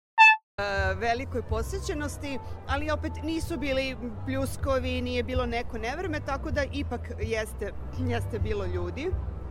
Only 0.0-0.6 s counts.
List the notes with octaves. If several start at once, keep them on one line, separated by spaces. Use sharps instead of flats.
A5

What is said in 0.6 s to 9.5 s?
velikoj posećenosti, ali opet nisu bili pljuskovi, nije bilo neko nevreme, tako da ipak jeste, jeste bilo ljudi